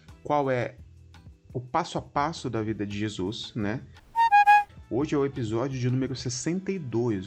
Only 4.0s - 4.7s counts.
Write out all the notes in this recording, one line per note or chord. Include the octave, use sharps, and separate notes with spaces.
A#5
G#5
G#5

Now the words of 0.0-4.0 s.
qual é o passo a passo da vida de Jesus, né?